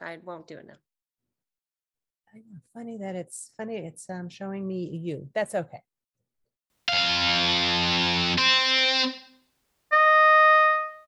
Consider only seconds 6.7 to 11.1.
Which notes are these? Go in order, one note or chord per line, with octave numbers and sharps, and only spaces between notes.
F2 F5
C4
D#5